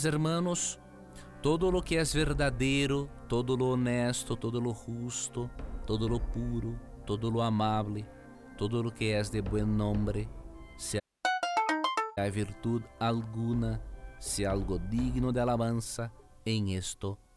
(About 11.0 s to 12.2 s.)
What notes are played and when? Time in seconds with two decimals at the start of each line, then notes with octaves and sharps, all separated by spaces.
11.25 F#5
11.43 F5
11.57 A4
11.69 D#4
11.84 C6
11.97 A4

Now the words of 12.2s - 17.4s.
hay virtud alguna, se algo digno de alabanza, en esto